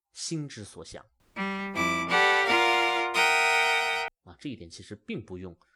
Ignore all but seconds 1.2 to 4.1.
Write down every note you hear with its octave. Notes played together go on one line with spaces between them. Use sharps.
G3
F2 E4 D6
G4 A4 B4 D5 F#5
F4 A#4 D5 F5 F#5
A#4 E5 F#5 G5 D#6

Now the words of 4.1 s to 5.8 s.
啊。这一点其实并不用